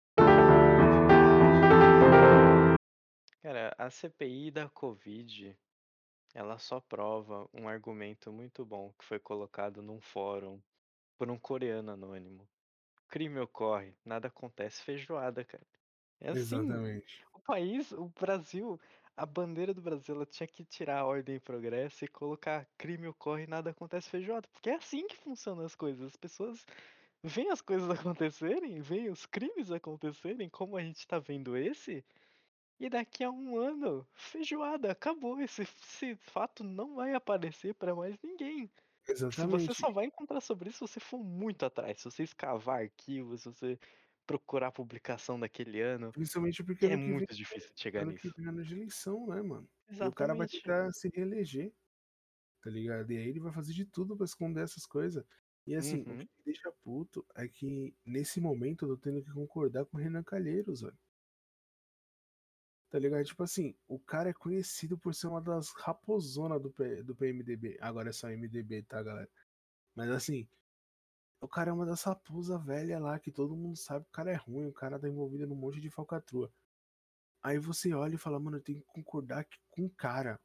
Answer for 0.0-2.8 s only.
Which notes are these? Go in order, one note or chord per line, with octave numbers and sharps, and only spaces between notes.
D2 D3 F3 A4
G4
A4
D2 D3 F3
E2 E3
E2 E3 G4
F2 E3
G4
F2 E3 A4
G4
F2 C3 E3 A4 C5
G4 A#4
A4 C5
F2 C3 E3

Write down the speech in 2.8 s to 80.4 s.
Cara, a CPI da Covid, ela só prova um argumento muito bom que foi colocado num fórum por um coreano anônimo. Crime ocorre, nada acontece, feijoada, cara. É assim, Exatamente. o país, o Brasil, a bandeira do Brasil, ela tinha que tirar a ordem e progresso e colocar crime ocorre, nada acontece, feijoada. Porque é assim que funcionam as coisas. As pessoas veem as coisas acontecerem, veem os crimes acontecerem, como a gente tá vendo esse, e daqui a um ano, feijoada, acabou. Esse, esse fato não vai aparecer pra mais ninguém. Se você Exatamente. só vai encontrar sobre isso se você for muito atrás, se você escavar arquivos, se você procurar a publicação daquele ano. Principalmente porque É que vem, muito difícil de chegar ano que nisso. vem é ano de eleição, né, mano? E o cara vai Exatamente. tentar se reeleger, tá ligado? E aí ele vai fazer de tudo pra esconder essas coisas. E assim, Uhum. o que me deixa puto é que nesse momento eu tô tendo que concordar com o Renan Calheiros, velho. Tá ligado? Tipo assim, o cara é conhecido por ser uma das raposonas do, P- do PMDB. Agora é só MDB, tá, galera? Mas assim, o cara é uma das raposas velhas lá, que todo mundo sabe que o cara é ruim, o cara tá envolvido num monte de falcatrua. Aí você olha e fala, mano, eu tenho que concordar que- com o cara.